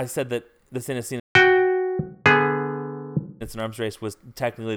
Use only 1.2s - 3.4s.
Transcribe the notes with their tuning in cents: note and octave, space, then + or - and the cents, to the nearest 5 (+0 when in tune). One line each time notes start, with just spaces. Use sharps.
F#4 +0 G5 +0
D3 +0 B3 +0 G#4 +0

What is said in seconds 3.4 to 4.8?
It's an Arms Race was technically